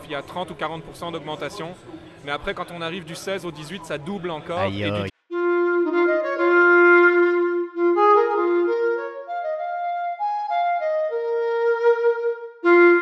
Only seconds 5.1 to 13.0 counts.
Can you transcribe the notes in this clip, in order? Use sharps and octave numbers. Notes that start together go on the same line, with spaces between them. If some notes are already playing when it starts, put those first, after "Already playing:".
F4
D#4
F4
D#5
C#5
F4
F4
G#4
A#4
G#4
F4
A#4
C#5
F5
D#5
F5
G#5
F5
D#5
A#4
F4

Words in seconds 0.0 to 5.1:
Il y a 30 ou 40% d'augmentation. Mais après, quand on arrive du 16 au 18, ça double encore. Aïe, et du aïe.